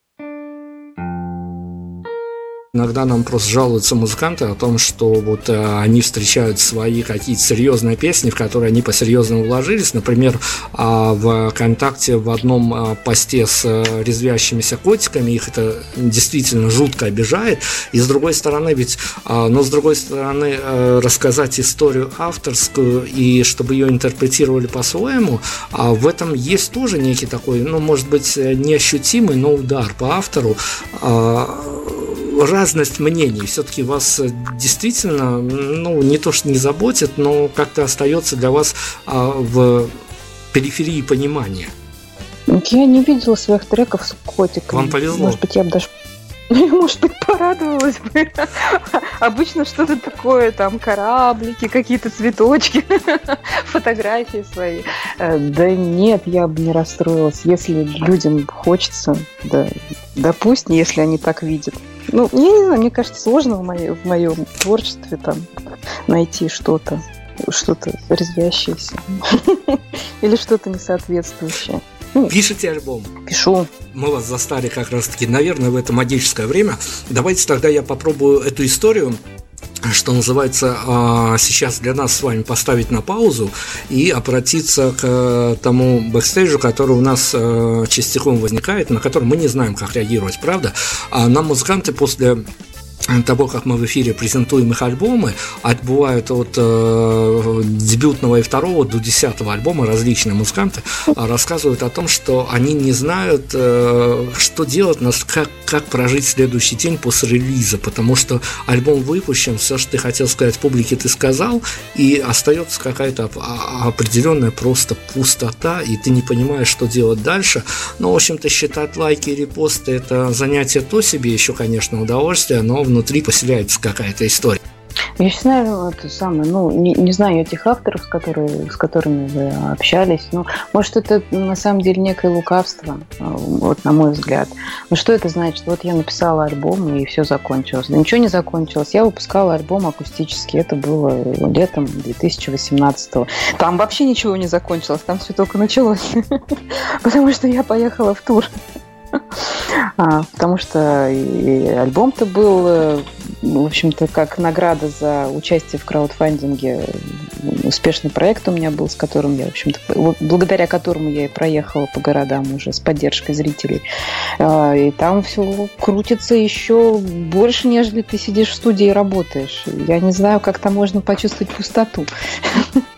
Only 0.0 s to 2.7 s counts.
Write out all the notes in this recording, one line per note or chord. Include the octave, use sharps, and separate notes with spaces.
D4
F2
A#4